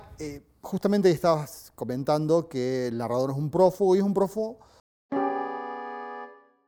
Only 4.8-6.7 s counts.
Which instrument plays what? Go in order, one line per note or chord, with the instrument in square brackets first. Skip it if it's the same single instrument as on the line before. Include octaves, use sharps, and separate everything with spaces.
[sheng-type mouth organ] B3 G#4 D5 [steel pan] C#4 G4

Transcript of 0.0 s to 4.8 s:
eh, justamente estabas comentando que el narrador es un prófugo y es un prófugo